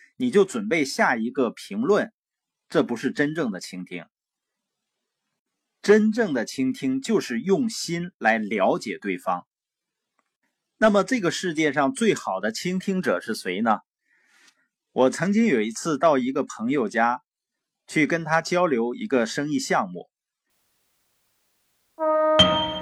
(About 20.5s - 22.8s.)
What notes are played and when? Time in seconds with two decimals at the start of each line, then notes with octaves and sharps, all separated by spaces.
22.00 D#4
22.39 G7